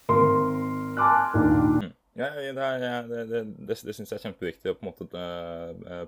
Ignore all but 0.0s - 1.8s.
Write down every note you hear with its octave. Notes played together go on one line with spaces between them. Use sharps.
G#1 A#4 C6
G#5 A5 C6 D6 F6 F#6
D#2 A#2 D#3 D4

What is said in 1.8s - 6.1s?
Mm. Ja, det, er, det, det, det, syns jeg er kjempeviktig å på en måte uh,